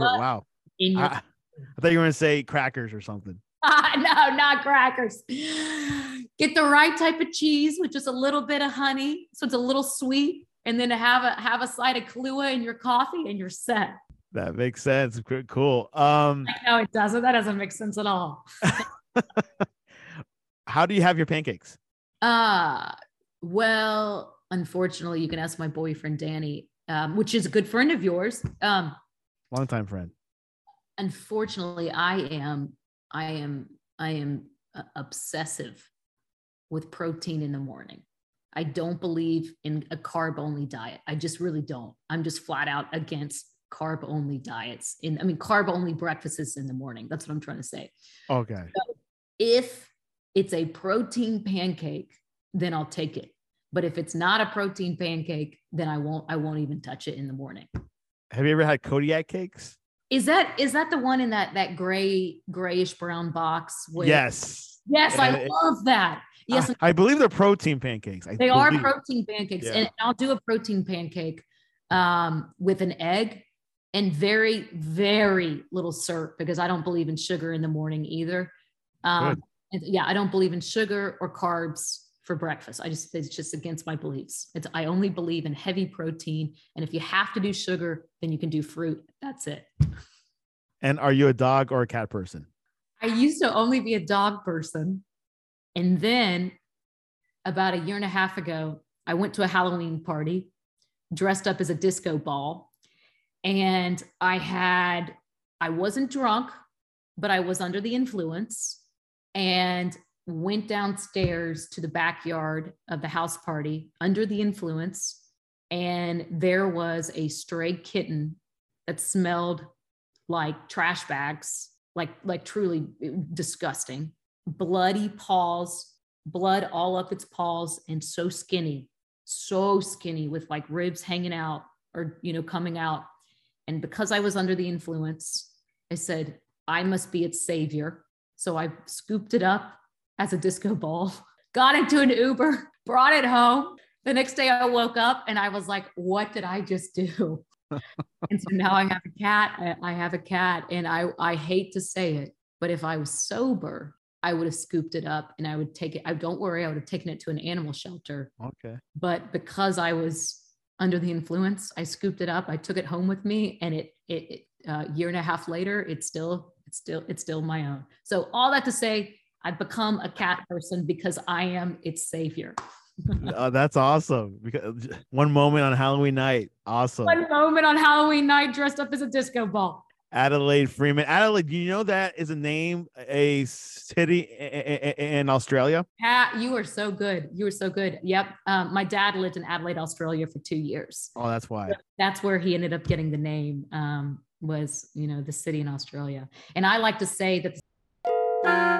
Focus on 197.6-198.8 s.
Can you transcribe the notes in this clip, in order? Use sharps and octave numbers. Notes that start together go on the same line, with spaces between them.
A4 B4 F5
F#3 F4 F#4 F#5 G#6